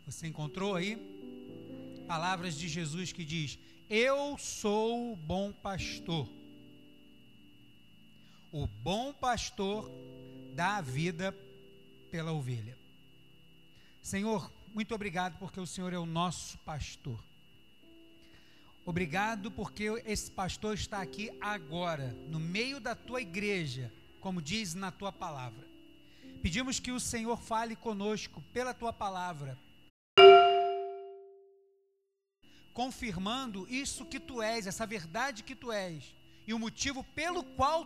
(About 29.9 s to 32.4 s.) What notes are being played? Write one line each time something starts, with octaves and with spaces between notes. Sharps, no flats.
G4 F5